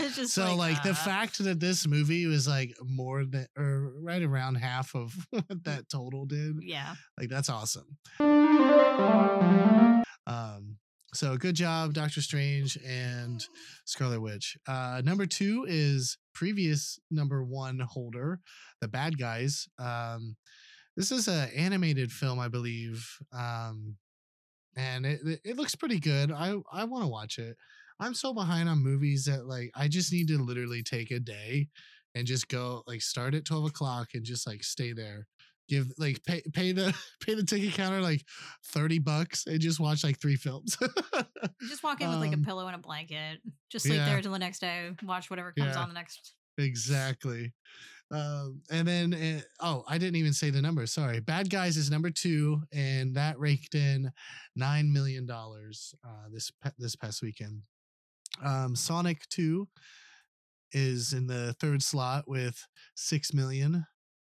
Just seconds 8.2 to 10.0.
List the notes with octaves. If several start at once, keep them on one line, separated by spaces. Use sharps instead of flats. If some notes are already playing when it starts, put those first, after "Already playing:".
Already playing: D4
D#4
D4
C4
D4
C4
G3
A3
G3
F3
G3
A3
A#3